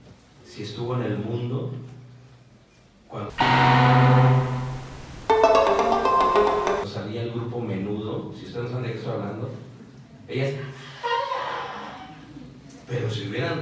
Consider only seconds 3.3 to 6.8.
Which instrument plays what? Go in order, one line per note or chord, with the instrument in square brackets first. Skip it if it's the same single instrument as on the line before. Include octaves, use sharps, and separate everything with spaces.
[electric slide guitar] C3 B3 F#5 A#5
[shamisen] A4
E5
C#5
G3
A#3
G4
C5
F#3
G#3
F#3
G3